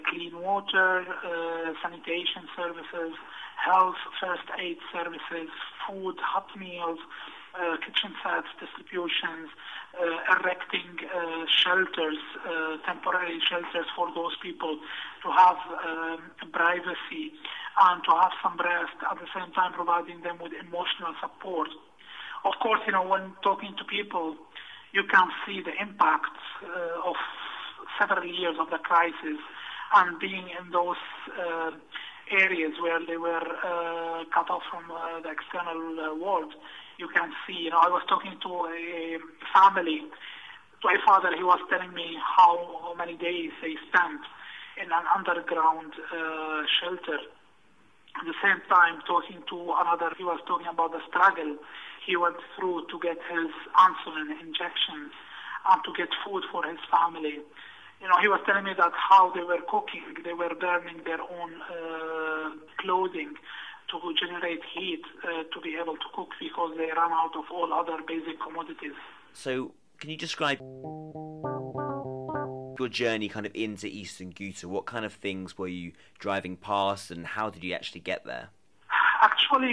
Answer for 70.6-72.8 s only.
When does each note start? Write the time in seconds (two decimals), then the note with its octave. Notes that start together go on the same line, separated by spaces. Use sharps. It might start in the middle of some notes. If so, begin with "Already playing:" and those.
Already playing: C3
70.84 D#3
71.15 D#3
71.44 C3 D4
71.75 C3 D4
71.89 C#4
72.05 C3
72.28 D#4
72.34 C3 D4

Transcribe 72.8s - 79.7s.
your journey kind of into Eastern Ghouta? What kind of things were you driving past and how did you actually get there? Actually,